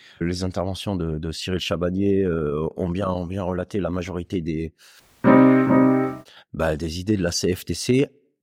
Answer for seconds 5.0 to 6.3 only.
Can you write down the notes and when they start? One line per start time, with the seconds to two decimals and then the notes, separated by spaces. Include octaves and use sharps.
5.24 C3 G3 C4 D#4
5.67 C3 G3 C4 D#4